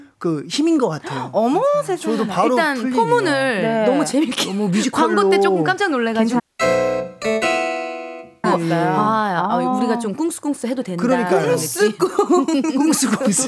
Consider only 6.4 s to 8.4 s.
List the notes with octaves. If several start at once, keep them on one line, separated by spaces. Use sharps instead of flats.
B1 B2 C5 E5
A3 D5
B3 E4 F4 B4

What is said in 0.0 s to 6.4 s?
그 힘인 것 같아요. 어머 세상에. 저도 바로 일단 풀리네요. 포문을 네. 너무 재밌게 너무 뮤지컬로 광고 때 조금 깜짝 놀래가지고.